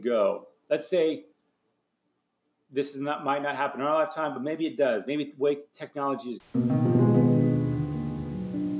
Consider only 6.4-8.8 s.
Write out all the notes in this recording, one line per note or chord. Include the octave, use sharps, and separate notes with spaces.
B2 A#3
D#3
B2
F3
B2 G#3
D#3 B3
D4
D#2
D3
A#3
D2
F#3
D4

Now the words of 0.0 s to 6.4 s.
go. Let's say this is not might not happen in our lifetime, but maybe it does. Maybe the way technology is